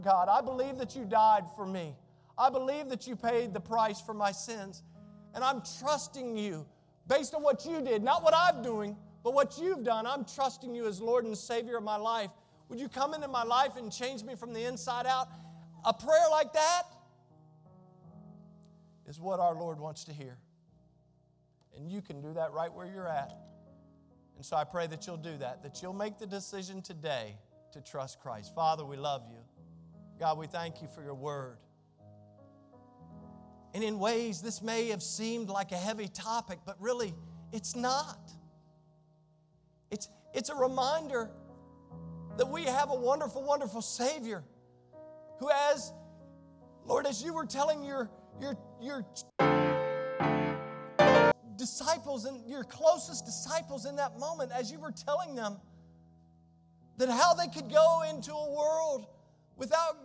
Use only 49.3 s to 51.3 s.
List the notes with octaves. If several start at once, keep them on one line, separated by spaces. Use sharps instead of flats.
F2 D3 A3 A4 C5
F2 D3 A3
F2 D3 A3 D5
C5
A#4 D5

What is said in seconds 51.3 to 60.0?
disciples and your closest disciples in that moment, as you were telling them that how they could go into a world without